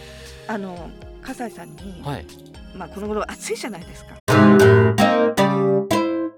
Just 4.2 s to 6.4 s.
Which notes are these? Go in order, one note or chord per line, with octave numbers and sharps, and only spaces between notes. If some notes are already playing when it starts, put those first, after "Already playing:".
G#2 C3 E3
F#2 A2
A#3 C4 D#4
C#3 G3 D5
E4 C5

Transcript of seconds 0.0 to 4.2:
あの笠井さんに、はい、まあこの頃暑いじゃないですか。